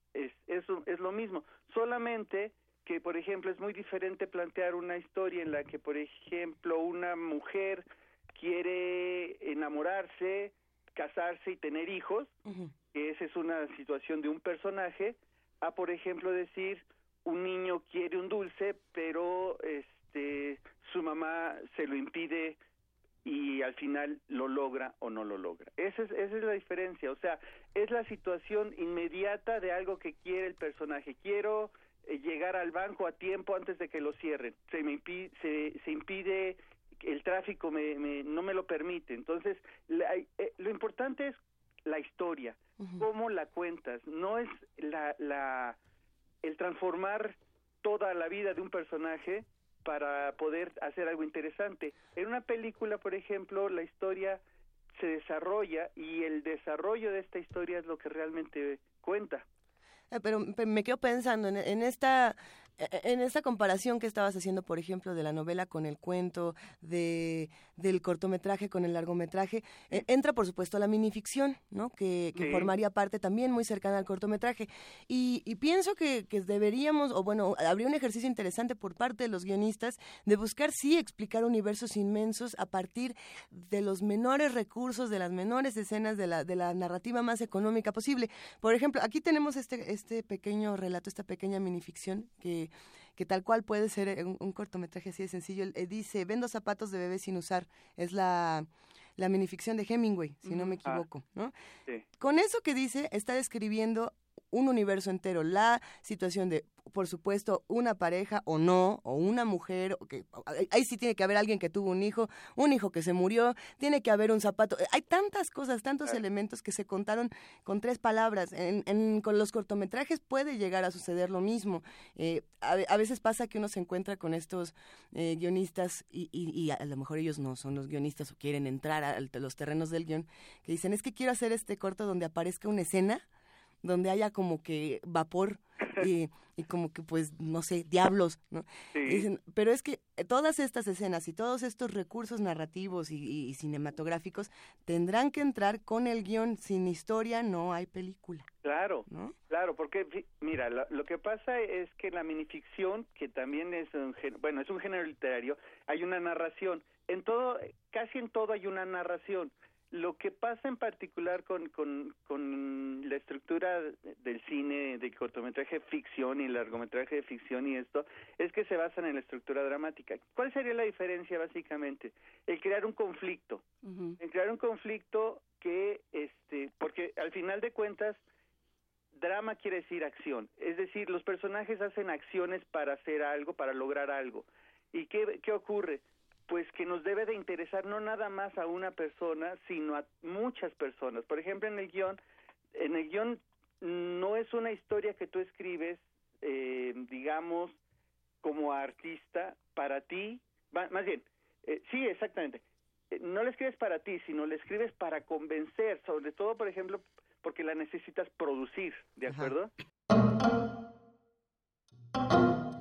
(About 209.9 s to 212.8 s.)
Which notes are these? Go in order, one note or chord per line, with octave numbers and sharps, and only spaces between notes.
D#2 G#3 A3
A#3 C4
C4
D#3 F3 B3 F4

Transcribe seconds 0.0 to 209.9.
Es, eso es lo mismo. Solamente que, por ejemplo, es muy diferente plantear una historia en la que, por ejemplo, una mujer quiere enamorarse, casarse y tener hijos, que esa es una situación de un personaje, a, por ejemplo, decir, un niño quiere un dulce, pero este su mamá se lo impide y al final lo logra o no lo logra. Esa es, esa es la diferencia, o sea, es la situación inmediata de algo que quiere el personaje. Quiero llegar al banco a tiempo antes de que lo cierren. Se me impide, se, se impide el tráfico me, me- no me lo permite. Entonces, la- eh, lo importante es la historia, cómo la cuentas, no es la, la el transformar toda la vida de un personaje para poder hacer algo interesante. En una película, por ejemplo, la historia se desarrolla y el desarrollo de esta historia es lo que realmente cuenta. Eh, Pero, pero me quedo pensando en, en esta eh, en esta comparación que estabas haciendo, por ejemplo, de la novela con el cuento, de del cortometraje con el largometraje, eh, entra por supuesto la minificción, ¿no? Que, que Sí. formaría parte también muy cercana al cortometraje. Y, y pienso que, que deberíamos, o bueno, habría un ejercicio interesante por parte de los guionistas de buscar sí explicar universos inmensos a partir de los menores recursos, de las menores escenas de la, de la narrativa más económica posible. Por ejemplo, aquí tenemos este, este pequeño relato, esta pequeña minificción que, que tal cual puede ser un, un cortometraje así de sencillo. Eh, dice, vendo zapatos de bebé sin usar. Es la, la minificción de Hemingway, si no me equivoco, ¿no? Sí. Con eso que dice, está describiendo un universo entero, la situación de, por supuesto, una pareja o no, o una mujer, o que ahí sí tiene que haber alguien que tuvo un hijo, un hijo que se murió, tiene que haber un zapato, hay tantas cosas, tantos elementos que se contaron con tres palabras. En, en- con los cortometrajes puede llegar a suceder lo mismo. Eh, a, a veces pasa que uno se encuentra con estos eh, guionistas y, y- y a lo mejor ellos no son los guionistas o quieren entrar a, a los terrenos del guion, que dicen, es que quiero hacer este corto donde aparezca una escena donde haya como que vapor y, y como que pues no sé diablos no Sí. Dicen pero es que todas estas escenas y todos estos recursos narrativos y, y- y cinematográficos tendrán que entrar con el guion sin historia no hay película Claro, ¿no? claro, porque mira, lo, lo que pasa es que la minificción, que también es un bueno, es un género literario, hay una narración. En todo, casi en todo hay una narración. Lo que pasa en particular con, con, con la estructura del cine, de cortometraje ficción y largometraje de ficción y esto, es que se basan en la estructura dramática. ¿Cuál sería la diferencia básicamente? El crear un conflicto. En crear un conflicto que este porque al final de cuentas drama quiere decir acción. Es decir los personajes hacen acciones para hacer algo para lograr algo. Y qué qué ocurre pues que nos debe de interesar no nada más a una persona sino a muchas personas por ejemplo en el guion en el guion no es una historia que tú escribes eh, digamos como artista para ti más bien eh, sí exactamente eh, no la escribes para ti, sino la escribes para convencer, sobre todo, por ejemplo, porque la necesitas producir, ¿de Ajá. acuerdo?